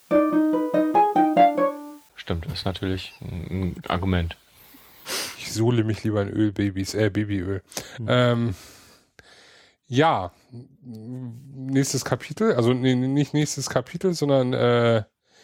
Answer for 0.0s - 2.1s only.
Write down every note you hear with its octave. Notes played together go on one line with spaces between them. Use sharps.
D#4 D5
D#4
B4
D#4 D#5
G#4 G#5
D#4 G5
D4 F5
D4 C#5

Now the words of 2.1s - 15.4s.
Stimmt. Das ist natürlich ein Argument. Ich suhle mich lieber in Ölbabys, äh, Babyöl. Ähm, ja, nächstes Kapitel, also nee, nicht nächstes Kapitel, sondern äh,